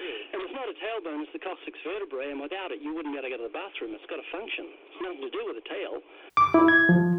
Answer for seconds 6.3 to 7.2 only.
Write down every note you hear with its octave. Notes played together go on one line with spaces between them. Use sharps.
D6
E4
G#6
F3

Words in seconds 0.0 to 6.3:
And it's not a tailbone, it's the coccyx vertebrae, and without it, you wouldn't be able to go to the bathroom. It's got a function. It's nothing to do with the tail.